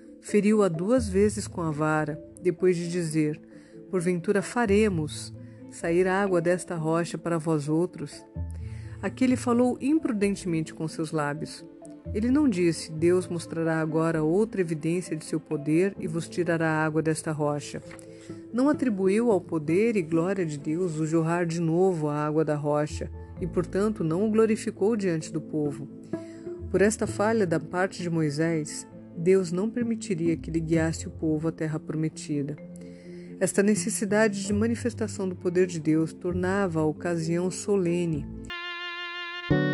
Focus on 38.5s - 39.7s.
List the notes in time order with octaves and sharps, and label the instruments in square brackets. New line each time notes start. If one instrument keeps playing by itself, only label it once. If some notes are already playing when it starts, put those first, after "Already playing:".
Already playing: [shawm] F4
F4
[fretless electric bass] D3 F#3 B3 [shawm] F#4